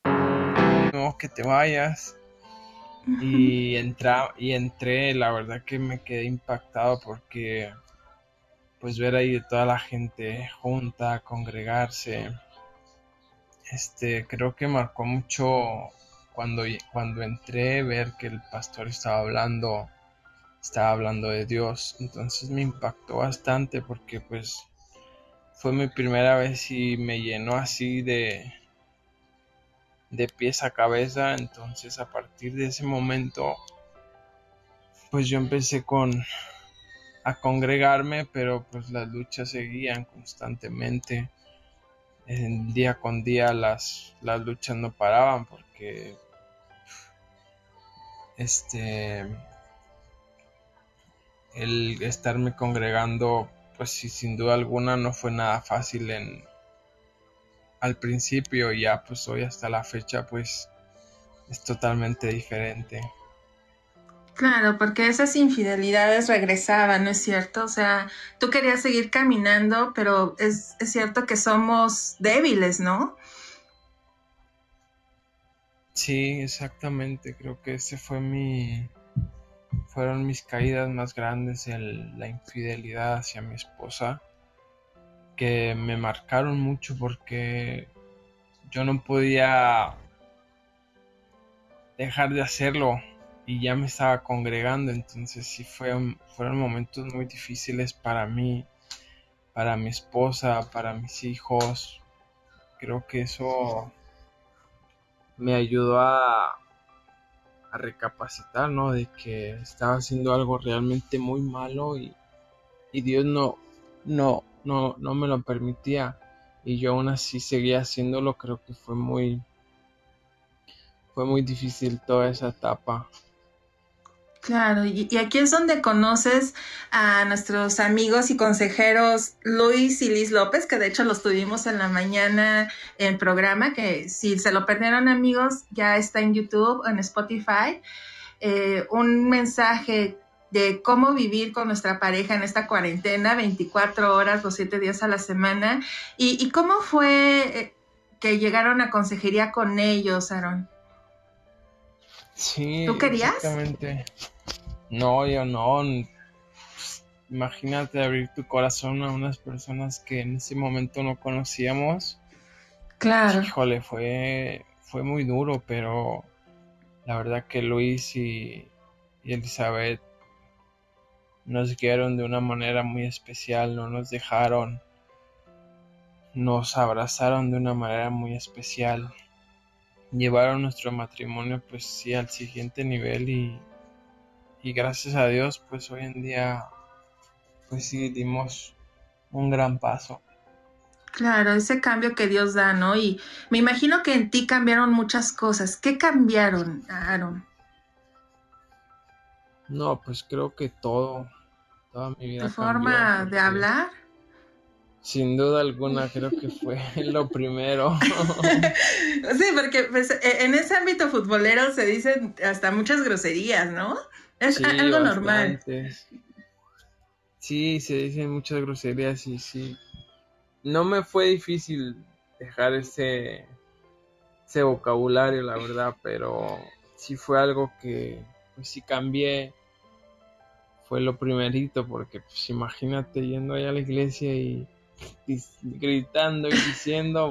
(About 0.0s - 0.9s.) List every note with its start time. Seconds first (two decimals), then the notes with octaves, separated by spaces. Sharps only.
0.05 G1 F#2 C#3
0.56 D2 C3 E3 G3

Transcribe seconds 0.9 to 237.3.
modo que te vayas. Y, entré, la verdad que me quedé impactado porque pues ver ahí toda la gente junta, congregarse, este, creo que marcó mucho cuando, cuando entré, ver que el pastor estaba hablando, estaba hablando de Dios, entonces me impactó bastante porque pues fue mi primera vez y me llenó así de, de pies a cabeza. Entonces a partir de ese momento, pues yo empecé con a congregarme, pero pues las luchas seguían constantemente. En día con día las, las luchas no paraban porque este el estarme congregando pues sin duda alguna no fue nada fácil en, al principio y ya pues hoy hasta la fecha pues es totalmente diferente. Claro, porque esas infidelidades regresaban, ¿no es cierto? O sea, tú querías seguir caminando, pero es, es cierto que somos débiles, ¿no? Sí, exactamente. Creo que ese fue mi. Fueron mis caídas más grandes, en la infidelidad hacia mi esposa que me marcaron mucho porque yo no podía dejar de hacerlo y ya me estaba congregando, entonces sí fue, fueron momentos muy difíciles para mí, para mi esposa, para mis hijos. Creo que eso me ayudó a, a recapacitar, ¿no? De que estaba haciendo algo realmente muy malo y, y Dios no, no, no, no me lo permitía y yo aún así seguía haciéndolo, creo que fue muy, fue muy difícil toda esa etapa. Claro, y, aquí es donde conoces a nuestros amigos y consejeros Luis y Liz López, que de hecho los tuvimos en la mañana en programa, que si se lo perdieron amigos, ya está en YouTube, en Spotify. Eh, un mensaje de cómo vivir con nuestra pareja en esta cuarentena, 24 horas, los 7 días a la semana. ¿Y, cómo fue eh, que llegaron a consejería con ellos, Aaron? Sí. ¿Tú querías? Exactamente. No, yo no. Imagínate abrir tu corazón a unas personas que en ese momento no conocíamos. Claro. Híjole, fue, fue muy duro, pero la verdad que Luis y, y Elizabeth nos guiaron de una manera muy especial, no nos dejaron, nos abrazaron de una manera muy especial, llevaron nuestro matrimonio pues sí al siguiente nivel y, y gracias a Dios pues hoy en día pues sí dimos un gran paso. Claro, ese cambio que Dios da, ¿no? Y me imagino que en ti cambiaron muchas cosas. ¿Qué cambiaron, Aaron? No, pues creo que todo, toda mi vida. ¿Tu forma de hablar? Sin duda alguna, creo que fue lo primero. sí, porque pues, e, en ese ámbito futbolero se dicen hasta muchas groserías, ¿no? Es algo normal. Sí, se dicen muchas groserías y sí. No me fue difícil dejar ese, ese vocabulario, la verdad, pero sí fue algo que pues sí cambié fue lo primerito, porque pues imagínate yendo allá a la iglesia y, gritando y diciendo,